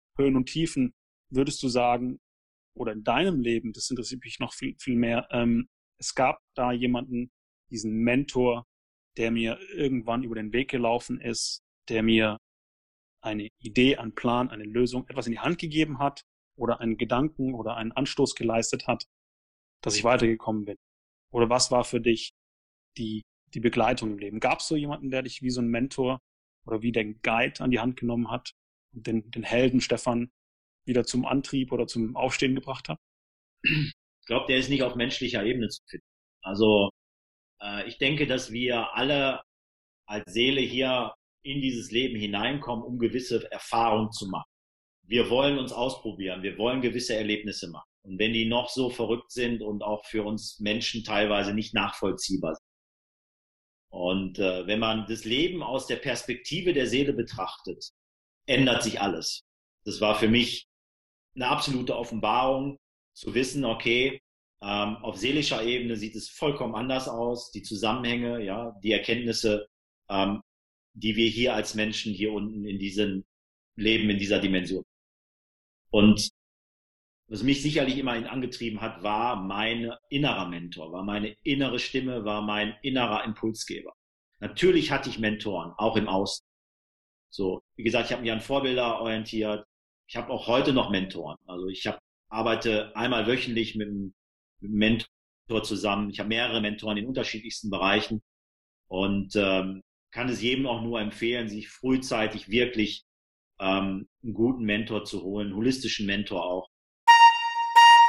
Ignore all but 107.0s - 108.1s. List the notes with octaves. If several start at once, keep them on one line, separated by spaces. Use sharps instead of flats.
A#5
A#5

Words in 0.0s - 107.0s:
Höhen und Tiefen, würdest du sagen, oder in deinem Leben, das interessiert mich noch viel, viel mehr, ähm, es gab da jemanden, diesen Mentor, der mir irgendwann über den Weg gelaufen ist, der mir eine Idee, einen Plan, eine Lösung, etwas in die Hand gegeben hat oder einen Gedanken oder einen Anstoß geleistet hat, dass ich weitergekommen bin? Oder was war für dich die, die Begleitung im Leben? Gab es so jemanden, der dich wie so ein Mentor oder wie der Guide an die Hand genommen hat den, den Helden Stefan wieder zum Antrieb oder zum Aufstehen gebracht hat? Ich glaube, der ist nicht auf menschlicher Ebene zu finden. Also äh, ich denke, dass wir alle als Seele hier in dieses Leben hineinkommen, um gewisse Erfahrungen zu machen. Wir wollen uns ausprobieren, wir wollen gewisse Erlebnisse machen. Und wenn die noch so verrückt sind und auch für uns Menschen teilweise nicht nachvollziehbar sind. Und äh, wenn man das Leben aus der Perspektive der Seele betrachtet, ändert sich alles. Das war für mich eine absolute Offenbarung zu wissen, okay, Ähm, auf seelischer Ebene sieht es vollkommen anders aus. Die Zusammenhänge, ja, die Erkenntnisse, ähm, die wir hier als Menschen hier unten in diesem Leben, in dieser Dimension. Und was mich sicherlich immer angetrieben hat, war mein innerer Mentor, war meine innere Stimme, war mein innerer Impulsgeber. Natürlich hatte ich Mentoren, auch im Außen. So, wie gesagt, ich habe mich an Vorbilder orientiert. Ich habe auch heute noch Mentoren. Also ich hab, arbeite einmal wöchentlich mit einem, Mentor zusammen. Ich habe mehrere Mentoren in unterschiedlichsten Bereichen und ähm, kann es jedem auch nur empfehlen, sich frühzeitig wirklich ähm, einen guten Mentor zu holen, einen holistischen Mentor auch